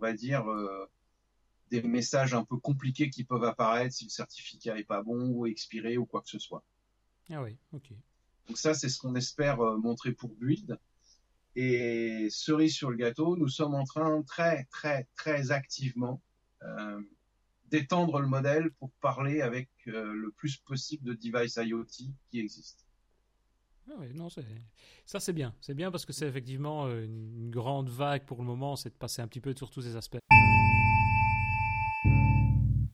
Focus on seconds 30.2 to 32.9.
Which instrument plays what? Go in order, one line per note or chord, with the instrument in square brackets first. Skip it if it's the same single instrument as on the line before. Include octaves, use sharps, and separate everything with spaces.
[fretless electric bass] F1 G2 A#2 [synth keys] A5 D7 E7
[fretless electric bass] B1 G#2 C#3